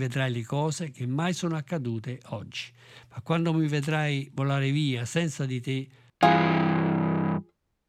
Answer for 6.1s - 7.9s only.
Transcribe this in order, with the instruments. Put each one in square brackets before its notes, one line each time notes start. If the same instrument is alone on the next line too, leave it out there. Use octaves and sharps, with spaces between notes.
[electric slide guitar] G2 E3 [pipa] F4 G#4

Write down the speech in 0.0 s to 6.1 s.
vedrai le cose che mai sono accadute oggi. Ma quando mi vedrai volare via senza di te,